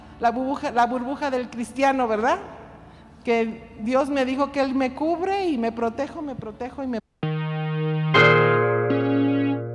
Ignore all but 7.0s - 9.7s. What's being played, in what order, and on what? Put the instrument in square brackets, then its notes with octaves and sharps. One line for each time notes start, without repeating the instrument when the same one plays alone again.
[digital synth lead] D#3
[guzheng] A#2 G#4 C5
[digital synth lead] C#4